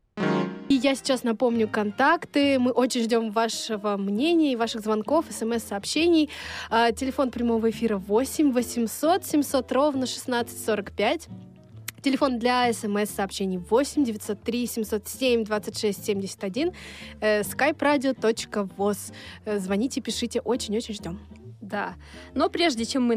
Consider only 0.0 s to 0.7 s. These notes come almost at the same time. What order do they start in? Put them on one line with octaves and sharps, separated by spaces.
G#3 F#3 D#3 C#4 F4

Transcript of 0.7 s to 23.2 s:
я сейчас напомню контакты. Мы очень ждем вашего мнения ваших звонков, смс-сообщений. А, телефон прямого эфира 8 800 700 ровно 1645. Телефон для смс-сообщений 8 903 707 26 71. skype-radio.voz. Э, звоните, пишите, очень-очень ждем. Да. Но прежде чем мы